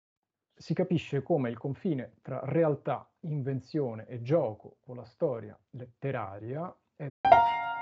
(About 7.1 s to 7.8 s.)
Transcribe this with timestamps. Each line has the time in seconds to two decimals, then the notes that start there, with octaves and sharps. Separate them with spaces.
7.25 G5
7.32 F5 A#5